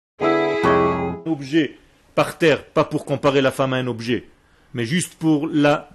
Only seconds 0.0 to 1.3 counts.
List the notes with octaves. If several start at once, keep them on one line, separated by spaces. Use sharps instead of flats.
D3 B3 E4 G#4 E5
C2 F2 G#3 G4 C#5 D#5